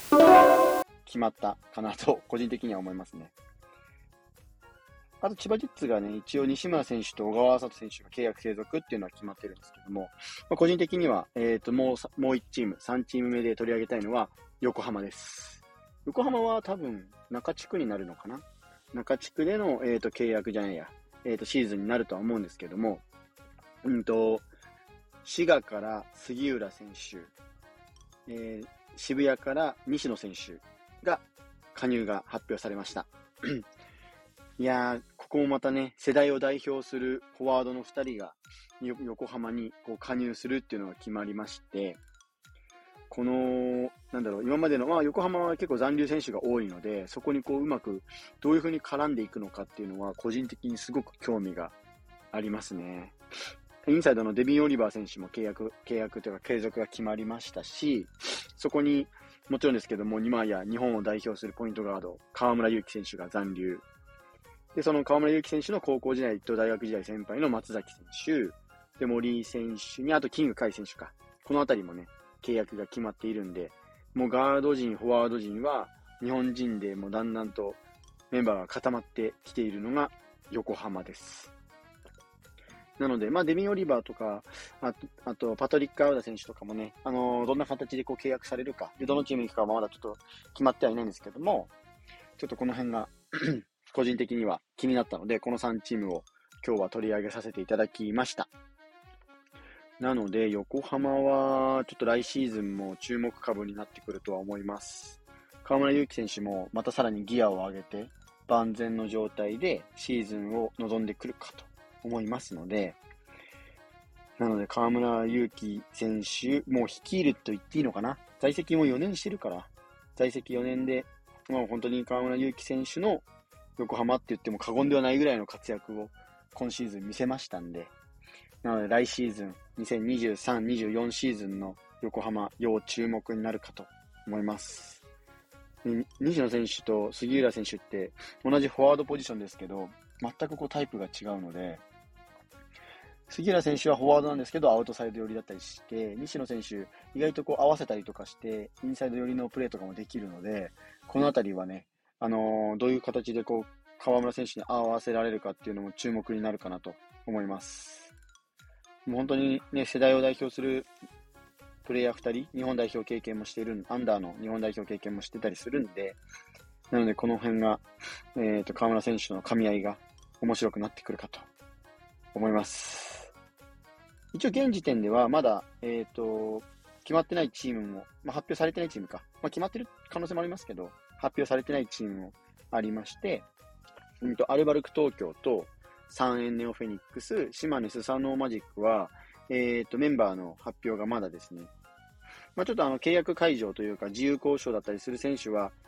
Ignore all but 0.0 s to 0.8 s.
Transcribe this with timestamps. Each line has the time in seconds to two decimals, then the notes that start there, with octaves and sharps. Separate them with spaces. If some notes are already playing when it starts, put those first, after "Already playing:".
0.12 D4
0.20 E4
0.27 F#4
0.35 C5